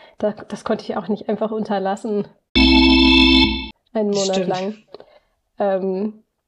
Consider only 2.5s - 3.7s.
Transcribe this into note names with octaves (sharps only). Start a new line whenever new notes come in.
B1 A3 C4 E4 A5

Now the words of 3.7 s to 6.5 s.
einen Monat Stimmt. lang. Ähm,